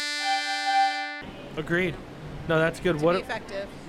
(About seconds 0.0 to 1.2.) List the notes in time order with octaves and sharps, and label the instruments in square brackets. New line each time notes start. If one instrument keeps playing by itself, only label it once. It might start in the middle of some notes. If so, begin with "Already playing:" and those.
Already playing: [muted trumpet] D4
[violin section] G5
G5